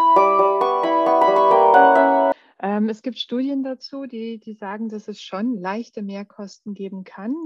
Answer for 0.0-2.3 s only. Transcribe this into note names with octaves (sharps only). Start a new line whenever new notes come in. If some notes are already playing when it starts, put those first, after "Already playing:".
Already playing: E4 B5
G3 D6
G3
B3 C#6
E4 B5
B3 C#6
B5
G3
C#6
A#3 G5
C#4 F#5
C#4 E5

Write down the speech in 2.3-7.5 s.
Ähm, es gibt Studien dazu, die, die sagen, dass es schon leichte Mehrkosten geben kann.